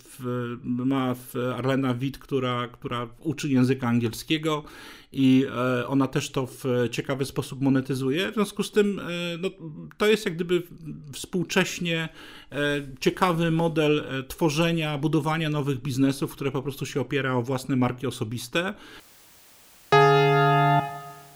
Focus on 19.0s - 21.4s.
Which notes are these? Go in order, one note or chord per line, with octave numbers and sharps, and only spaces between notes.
D3 G#4 F5 A5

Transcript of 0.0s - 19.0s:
ma Arlena Witt, która, która uczy języka angielskiego i e, ona też to w ciekawy sposób monetyzuje. W związku z tym e, no, to jest jak gdyby współcześnie e, ciekawy model tworzenia, budowania nowych biznesów, które po prostu się opiera o własne marki osobiste.